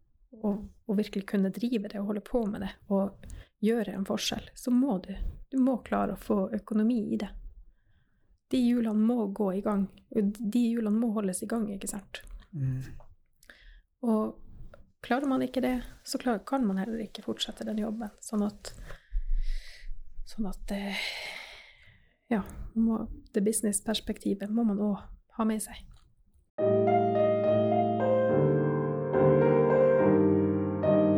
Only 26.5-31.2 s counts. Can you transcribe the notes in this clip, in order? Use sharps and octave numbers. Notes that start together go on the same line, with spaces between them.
A2 G3 D#5
F5
D#5
A2 G3 D#5
F5
C5
D#2 D3 G3
D#2 D3 G3 C5
A#4
C5
G2 D#3 G3 A#4
G2 D#3 G3 D#5